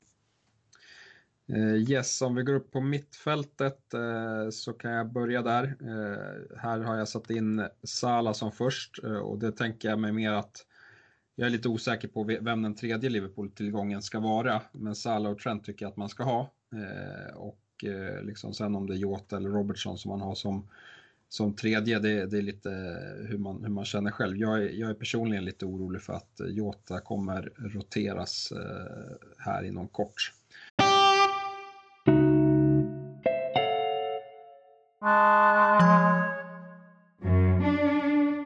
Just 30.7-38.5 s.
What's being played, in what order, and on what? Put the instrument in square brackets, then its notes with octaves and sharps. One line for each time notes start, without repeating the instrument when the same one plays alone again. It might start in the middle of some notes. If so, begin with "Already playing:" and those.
[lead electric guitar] G4
[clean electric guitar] C#2 D#4 F#4 E5
C5 E5
A4 C#5 F5 F#5
[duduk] G#3 [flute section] A5 C#6 F#6
[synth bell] F3 G#5 [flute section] C#5
[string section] F#2
D4